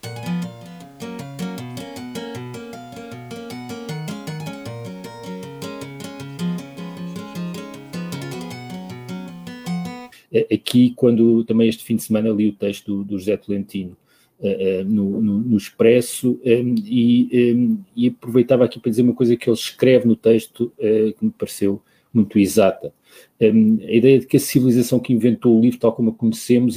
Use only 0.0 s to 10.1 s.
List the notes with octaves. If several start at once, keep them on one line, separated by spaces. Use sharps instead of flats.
A#2 F#5
G#5
F3 B3
A#2 F5
F3 B3
C#3
F#3 A#3 C#4
C#3 F5
F#3 A#3 C#4
B2
A#3 C#4
B2 F#5
A#3 C#4
B2
A#3 C#4
B2 F5
A#3 C#4
B2
A#3
C#4
B2 F#5
A#3 C#4
D#3 F#5
G#3 C#4 F5
D#3 F#5
G#5
G#3 C#4
F#5
A#2 A#4
F#3 C#4
A#2 A#4
F#3 C#4
C#3
G#3 C#4
C#3
G#3 C#4
C#3
F3 G#3 B3
C#3 C#4
F3 G#3 B3
F3
G#3 C#4
F3 D#4
G#3 C#4
C#3
F3 B3
C#3 D#4
F4
F3 B3 F#4
G#4
B2 F#5
F#3 C#4
B2
F#3 C#4
F3
B3
F3 F#5
B3